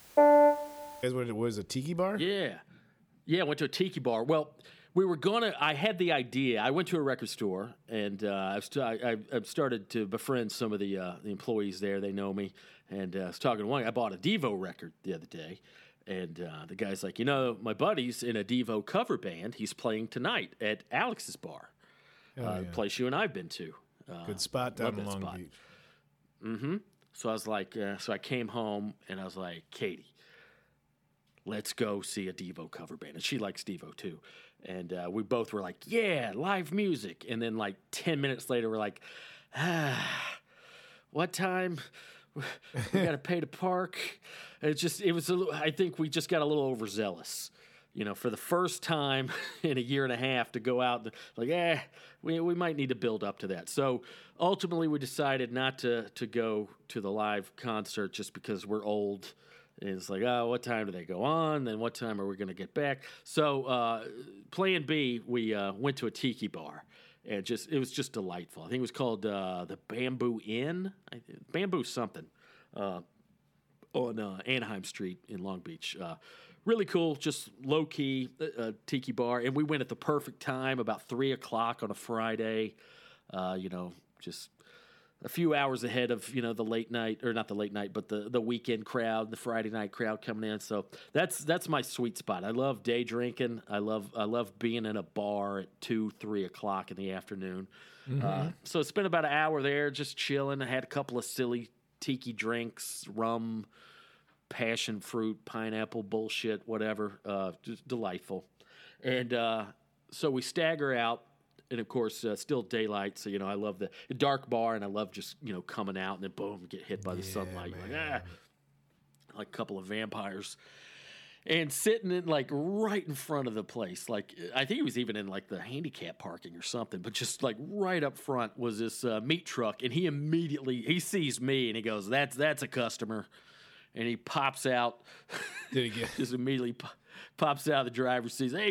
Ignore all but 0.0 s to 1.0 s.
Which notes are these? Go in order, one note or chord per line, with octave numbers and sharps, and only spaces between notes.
D4